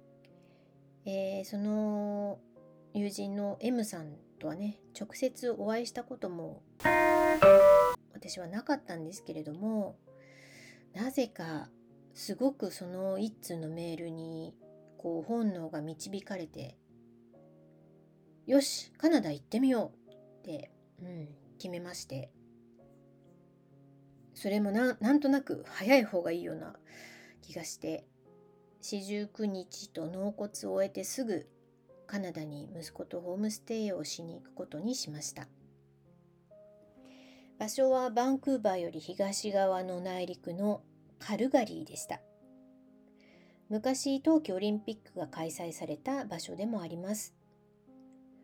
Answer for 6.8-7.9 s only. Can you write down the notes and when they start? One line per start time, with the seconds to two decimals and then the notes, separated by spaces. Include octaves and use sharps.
6.85 D#4 F4
7.42 G3 D5 E6
7.60 B4 D6 E6